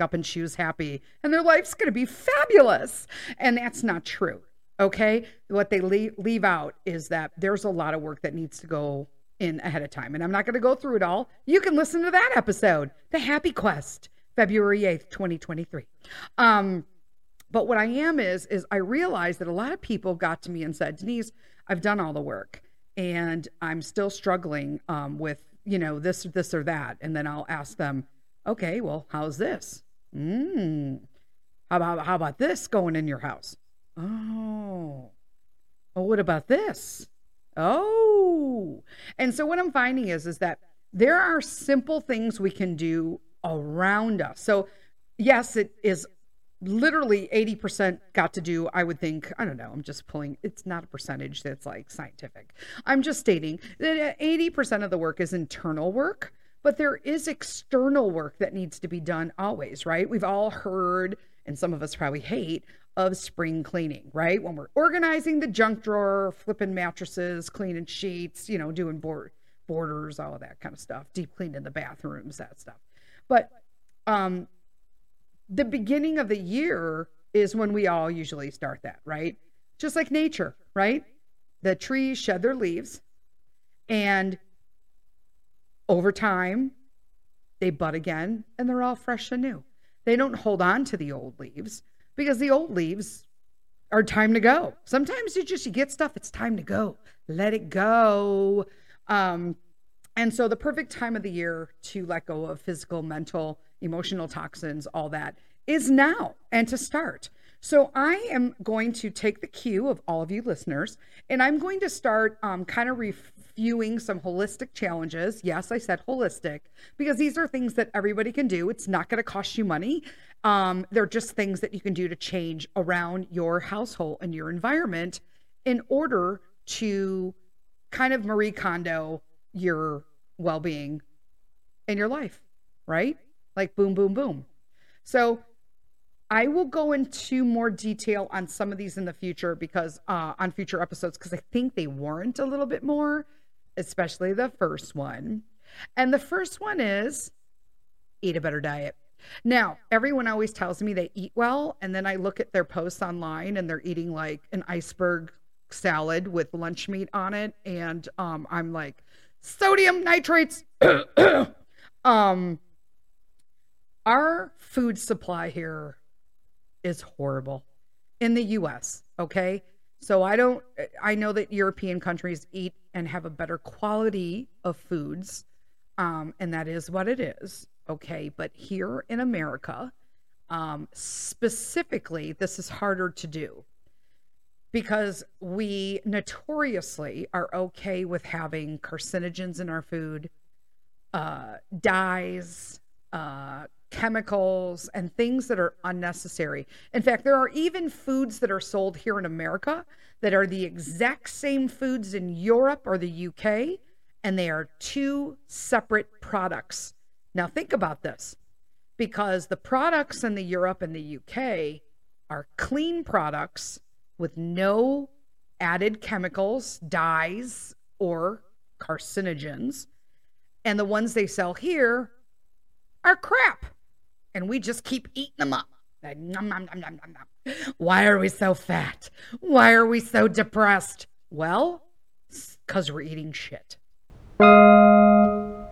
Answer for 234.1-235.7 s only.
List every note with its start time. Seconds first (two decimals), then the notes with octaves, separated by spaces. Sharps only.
234.40 G#3 F5 D#6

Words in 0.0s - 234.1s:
up and choose happy and their life's going to be fabulous. And that's not true. Okay. What they leave, leave out is that there's a lot of work that needs to go in ahead of time. And I'm not going to go through it all. You can listen to that episode, The Happy Quest, February 8th, 2023. Um, but what I am is, is I realized that a lot of people got to me and said, Denise, I've done all the work and I'm still struggling um, with, you know, this, this or that. And then I'll ask them, okay, well, how's this? Mm. How about, how about this going in your house? Oh. Well, what about this? Oh. And so what I'm finding is is that there are simple things we can do around us. So yes, it is literally 80% got to do, I would think, I don't know, I'm just pulling, it's not a percentage that's like scientific. I'm just stating that uh, 80% of the work is internal work, but there is external work that needs to be done always, right? We've all heard, and some of us probably hate, of spring cleaning, right? When we're organizing the junk drawer, flipping mattresses, cleaning sheets, you know, doing board, borders, all of that kind of stuff, deep cleaning the bathrooms, that stuff. But um, the beginning of the year is when we all usually start that, right? Just like nature, right? The trees shed their leaves and over time they bud again and they're all fresh and new. They don't hold on to the old leaves because the old leaves are time to go. Sometimes you just you get stuff it's time to go. Let it go. Um and so the perfect time of the year to let go of physical, mental, emotional toxins, all that is now and to start. So I am going to take the cue of all of you listeners and I'm going to start um, kind of reviewing some holistic challenges. Yes, I said holistic because these are things that everybody can do. It's not going to cost you money. Um, they're just things that you can do to change around your household and your environment in order to kind of Marie Kondo your well being in your life, right? Like boom, boom, boom. So I will go into more detail on some of these in the future because uh, on future episodes, because I think they warrant a little bit more, especially the first one. And the first one is eat a better diet. Now, everyone always tells me they eat well, and then I look at their posts online and they're eating like an iceberg salad with lunch meat on it, and um, I'm like, sodium nitrates. um, our food supply here is horrible in the US, okay? So I don't I know that European countries eat and have a better quality of foods. Um, and that is what it is, okay? But here in America, um, specifically, this is harder to do because we notoriously are okay with having carcinogens in our food, uh, dyes, uh, chemicals and things that are unnecessary. In fact, there are even foods that are sold here in America that are the exact same foods in Europe or the UK, and they are two separate products. Now, think about this because the products in the Europe and the UK are clean products with no added chemicals, dyes, or carcinogens. And the ones they sell here are crap. And we just keep eating them up. Why are we so fat? Why are we so depressed? Well, because we're eating shit.